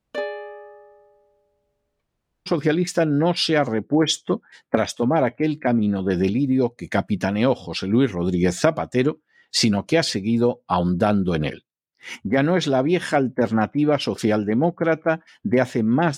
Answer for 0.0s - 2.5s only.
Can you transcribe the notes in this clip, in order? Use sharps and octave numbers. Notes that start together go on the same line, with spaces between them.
G#4 D5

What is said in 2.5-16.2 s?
Socialista no se ha repuesto tras tomar aquel camino de delirio que capitaneó José Luis Rodríguez Zapatero, sino que ha seguido ahondando en él. Ya no es la vieja alternativa socialdemócrata de hace más